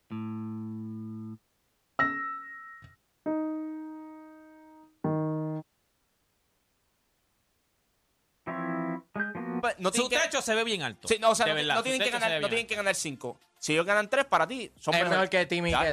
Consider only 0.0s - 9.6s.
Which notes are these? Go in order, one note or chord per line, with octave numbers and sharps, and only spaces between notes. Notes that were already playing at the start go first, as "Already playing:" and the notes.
A2
E6 A#6
D#4
D#3
E3 F3 C4 E4 C#5
G#3 G6
F3 A#3 B3 F#4